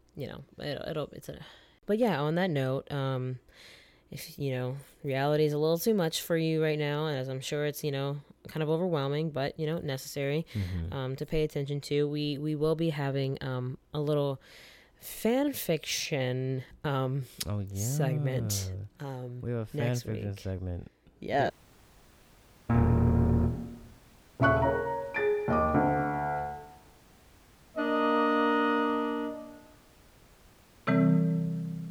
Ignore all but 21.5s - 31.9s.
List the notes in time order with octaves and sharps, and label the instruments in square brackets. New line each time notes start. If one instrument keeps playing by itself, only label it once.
[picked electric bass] E1 A#2
[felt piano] D#1 C#3 E5 C#6 F#6
A#4 C#5 A#5
G#4 A6 D7
D#2 D#5 D6
D2
[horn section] A#3 D4 D#5
[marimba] C3 E3 G3 C4